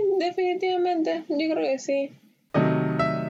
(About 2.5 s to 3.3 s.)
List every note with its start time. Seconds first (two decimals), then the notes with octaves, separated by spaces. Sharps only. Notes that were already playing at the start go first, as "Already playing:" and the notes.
2.54 C3 D#3 F#3 A3 D#5
2.99 E5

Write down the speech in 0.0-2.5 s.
definitivamente, yo creo que sí.